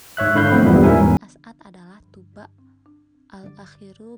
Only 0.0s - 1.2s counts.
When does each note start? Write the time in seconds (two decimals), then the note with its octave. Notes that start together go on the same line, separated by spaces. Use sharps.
0.17 G#2 C#5 E5 F#6
0.35 D3 E4 F5 B5 F#6 G6
0.51 F3 A3 B3 C4
0.64 E2 G2 A#2 G3 B3 E4
0.84 G#2 C#4 A#4 E5 G#5
1.00 E2